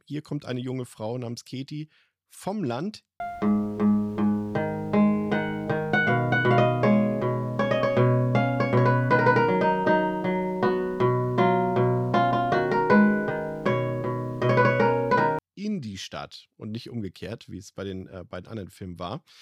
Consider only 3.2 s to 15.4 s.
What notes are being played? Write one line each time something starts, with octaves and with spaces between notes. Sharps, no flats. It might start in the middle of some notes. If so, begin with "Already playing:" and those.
Already playing: F5
G#2
G#2
G#2
D#3
G#3
D#3 F#5
D#3
F#5
B2 F5
F#5
B2
F5
D#5
G#3 C#5
B2
C#4 C#5
D#5
C#5
B2
C#4 F5
C#5
B2 C#5
B4
D#3 B4
A#4
B4
A#4
F#3
D#4
F#3 D#4
F#3
B3 F#4
B2
F#3 F4
B2
C#4 F4
F4
D#3 F#4
A#4
G#3 B4
D#3
B2 C#5
B2
B2 D#5
C#5
B4
C#5
C#4 A#4
B4
D#3 A#4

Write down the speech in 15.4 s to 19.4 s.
in die Stadt und nicht umgekehrt, wie es bei den äh, beiden anderen Filmen war.